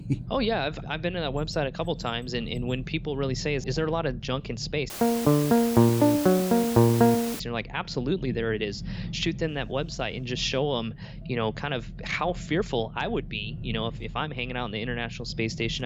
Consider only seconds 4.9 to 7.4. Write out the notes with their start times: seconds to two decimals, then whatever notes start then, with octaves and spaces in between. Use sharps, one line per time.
5.01 A#3
5.26 D3
5.51 A#3
5.77 A#2
6.01 D4
6.26 F#3
6.51 A#3
6.76 A#2
7.01 A#3